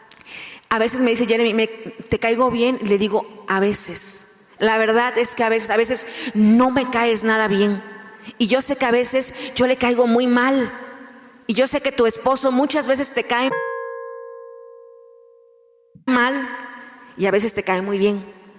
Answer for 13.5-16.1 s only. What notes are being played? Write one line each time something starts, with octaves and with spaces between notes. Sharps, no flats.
A#4 C5 C6 G#6